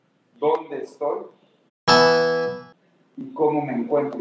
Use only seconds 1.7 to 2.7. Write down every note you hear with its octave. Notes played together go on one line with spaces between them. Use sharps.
E3 B3 A5